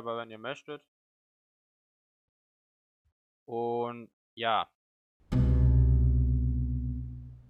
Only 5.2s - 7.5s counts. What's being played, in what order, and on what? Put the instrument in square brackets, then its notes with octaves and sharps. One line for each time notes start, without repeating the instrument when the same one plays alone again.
[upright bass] C2 B2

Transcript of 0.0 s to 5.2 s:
aber, wenn ihr möchtet. Und ja,